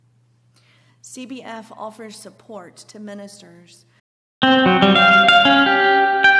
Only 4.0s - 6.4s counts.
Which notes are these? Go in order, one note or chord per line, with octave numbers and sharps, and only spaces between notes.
C4
F#3
G3
F5
F5
C#4
G4
G5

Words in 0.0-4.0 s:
CBF offers support to ministers